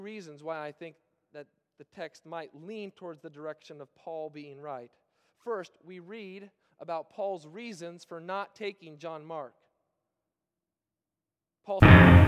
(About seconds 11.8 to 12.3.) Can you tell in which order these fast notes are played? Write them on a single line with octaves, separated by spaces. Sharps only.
G#2 D#3 C3 F2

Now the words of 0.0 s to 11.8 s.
reasons why I think that the text might lean towards the direction of Paul being right. First, we read about Paul's reasons for not taking John Mark. Paul